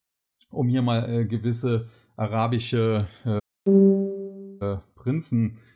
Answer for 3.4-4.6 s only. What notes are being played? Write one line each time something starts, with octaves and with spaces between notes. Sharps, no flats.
G3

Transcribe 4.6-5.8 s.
Prinzen